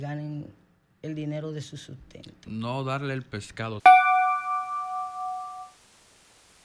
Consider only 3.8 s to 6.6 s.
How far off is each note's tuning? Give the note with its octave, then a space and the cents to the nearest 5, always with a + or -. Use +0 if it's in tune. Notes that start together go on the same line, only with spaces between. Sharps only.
F#5 +0 D6 +0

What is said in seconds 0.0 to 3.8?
ganen el dinero de su sustento. No darle el pescado,